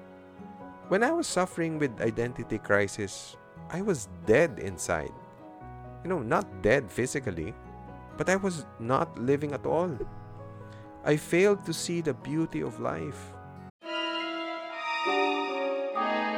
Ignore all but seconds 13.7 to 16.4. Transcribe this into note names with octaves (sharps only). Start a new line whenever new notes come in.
E4 D#5 B5 F6
F5 C7
A#5 D6 D#6
D4 F4 G4 F#5
C#4
A3 B3 D#4 G#4 G5 D6 D#6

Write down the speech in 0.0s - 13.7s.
When I was suffering with identity crisis, I was dead inside. You know, not dead physically, but I was not living at all. I failed to see the beauty of life.